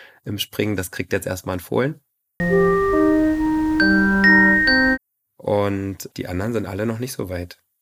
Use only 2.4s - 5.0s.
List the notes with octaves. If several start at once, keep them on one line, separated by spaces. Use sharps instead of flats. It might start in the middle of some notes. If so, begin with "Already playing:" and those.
Already playing: F3 A#6
G4
D#4
D#4
G3 G6
D#4 A#6
C4 G6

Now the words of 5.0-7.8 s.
Und die anderen sind alle noch nicht so weit.